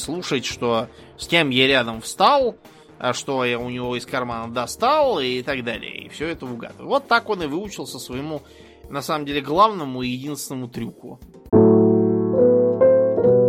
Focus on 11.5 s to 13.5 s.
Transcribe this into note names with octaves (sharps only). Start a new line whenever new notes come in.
A2 F#3 A3
C5
B3 B4
C4 C5
A#4
B2 G3 B3 B4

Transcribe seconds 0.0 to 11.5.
слушать, что с кем я рядом встал, а что я у него из кармана достал и так далее. И все это угадывал. Вот так он и выучился своему, на самом деле, главному и единственному трюку.